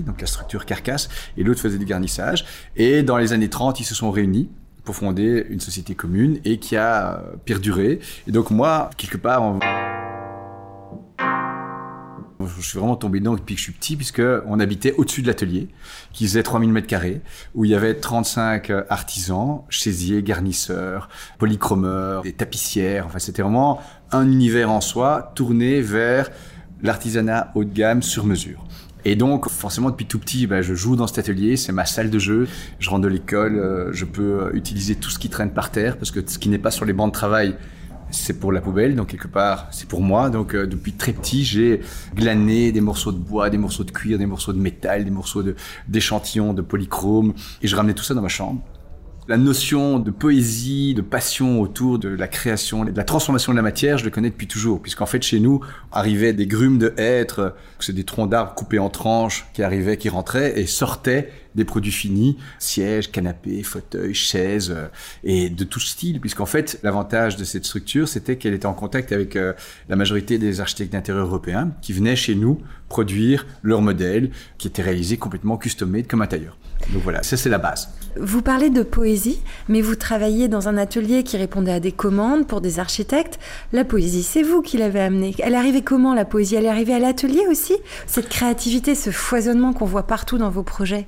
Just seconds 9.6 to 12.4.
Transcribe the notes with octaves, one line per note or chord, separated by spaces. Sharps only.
G2 A#2 A#3 F4 A4 A#5
C3 D#3 F#3 C4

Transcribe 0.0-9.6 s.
donc la structure carcasse, et l'autre faisait du garnissage. Et dans les années 30, ils se sont réunis pour fonder une société commune et qui a euh, perduré. Et donc moi, quelque part,